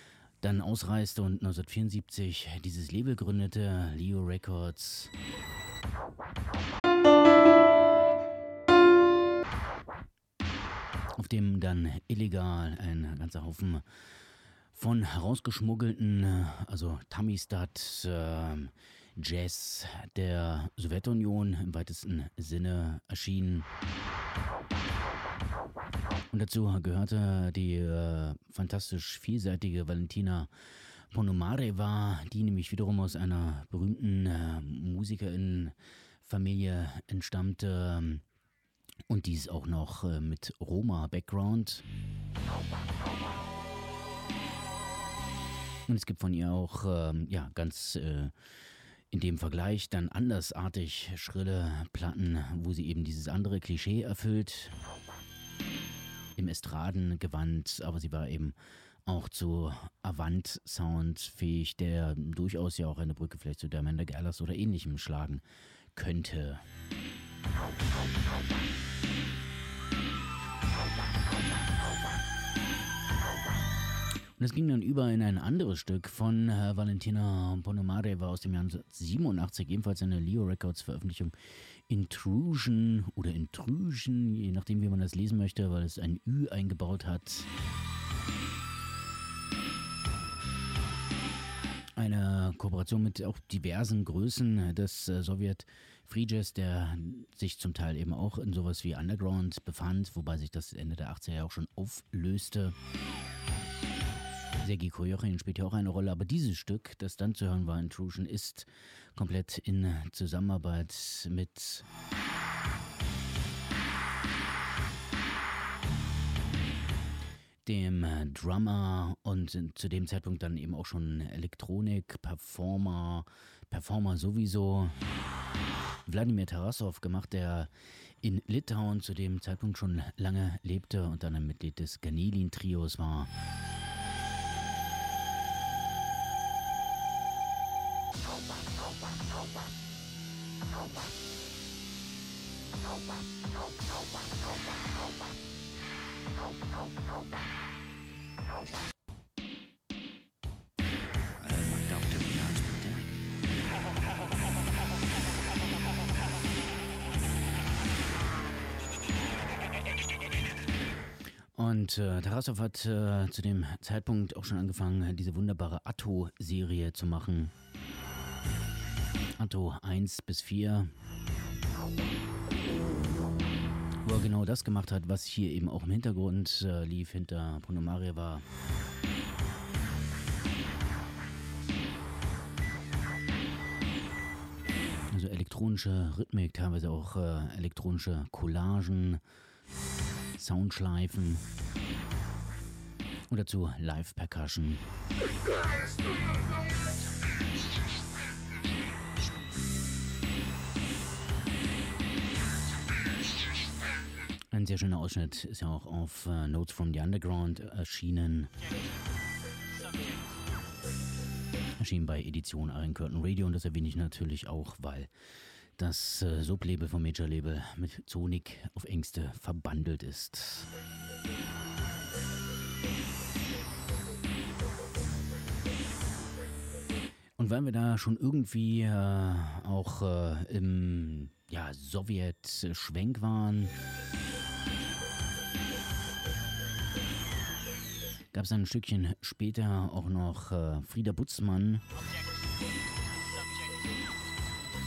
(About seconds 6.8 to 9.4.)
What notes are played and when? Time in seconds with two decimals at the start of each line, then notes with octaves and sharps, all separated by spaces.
6.84 F4
7.04 D4
7.25 E4
7.45 E4
8.68 F4